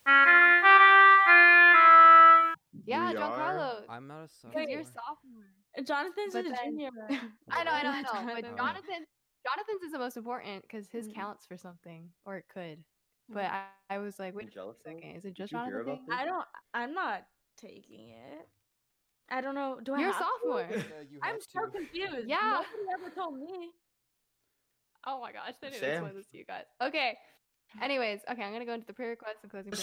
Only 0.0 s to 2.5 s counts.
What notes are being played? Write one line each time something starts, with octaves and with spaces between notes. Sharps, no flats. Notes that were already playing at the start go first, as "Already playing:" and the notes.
C#4
F4
G4
G4
F4
E4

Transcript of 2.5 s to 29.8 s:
Yeah, We are? Giancarlo. I'm not a sophomore. Because you're sophomore. Jonathan's But a then- junior. I know, I know, I know. Jonathan. But Jonathan, Jonathan's is the most important because his Mhm. counts for something, or it could. But I, I was like, wait a second, is it just you hear Jonathan? thing? I don't. I'm not taking it. I don't know. Do I? You're a have to? sophomore. you I'm have so confused. Yeah. Nobody ever told me. Oh my gosh, they didn't Sam. explain this to you guys. Okay. Anyways, okay, I'm gonna go into the prayer request and closing prayer.